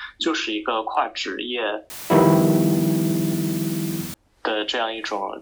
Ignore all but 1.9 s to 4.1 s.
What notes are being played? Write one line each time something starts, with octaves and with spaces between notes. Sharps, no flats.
D#3 F3 G3 B3 D#4 E4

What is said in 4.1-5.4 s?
的这样一种